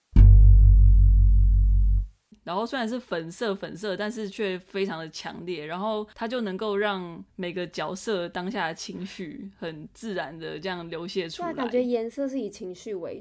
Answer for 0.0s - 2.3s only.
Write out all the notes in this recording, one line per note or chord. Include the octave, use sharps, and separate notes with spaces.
G1 F#2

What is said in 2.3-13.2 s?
然后虽然是粉色粉色，但是却非常的强烈。然后他就能够让每个角色当下的情绪很自然的这样流泻出来。感觉颜色是以情绪为主。